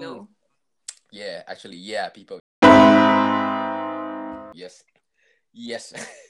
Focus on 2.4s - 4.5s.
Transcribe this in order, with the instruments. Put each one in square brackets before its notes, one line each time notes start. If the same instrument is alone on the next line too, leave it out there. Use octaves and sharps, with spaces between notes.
[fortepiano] G#2 C4 B4 E5 B5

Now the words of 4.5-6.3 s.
yes, yes,